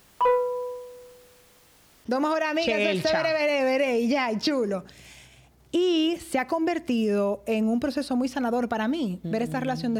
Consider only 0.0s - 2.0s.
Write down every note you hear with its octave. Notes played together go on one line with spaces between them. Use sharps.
B4 B5